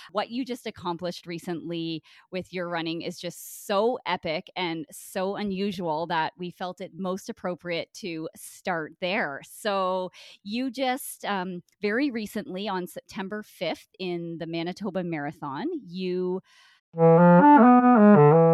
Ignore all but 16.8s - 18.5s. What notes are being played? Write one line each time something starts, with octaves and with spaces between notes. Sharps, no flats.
E3
F3
D4
A3
B3
B3
G#3
D3
E3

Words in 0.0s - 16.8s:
what you just accomplished recently with your running is just so epic and so unusual that we felt it most appropriate to start there. So you just um, very recently on September 5th in the Manitoba Marathon, you